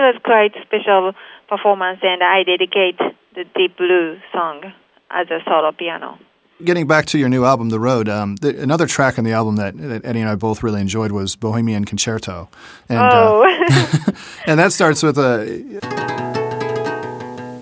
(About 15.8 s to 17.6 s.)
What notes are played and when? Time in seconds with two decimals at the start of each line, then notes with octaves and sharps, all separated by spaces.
15.82 B2 F#4
15.91 G#4
15.97 B2 D#4 F#4
16.08 E4 G#4
16.18 B2
16.34 B2 F#4 A4
16.51 B2
16.60 E4 G#4
16.69 B2
16.76 G#4
16.85 B2 D#4 F#4
17.03 B2
17.20 B2
17.38 B2